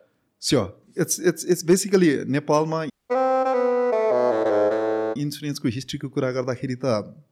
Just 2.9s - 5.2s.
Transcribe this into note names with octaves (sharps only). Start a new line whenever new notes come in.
B3
C4
C4
B3
A3
B2
A2
A2
G#2
A2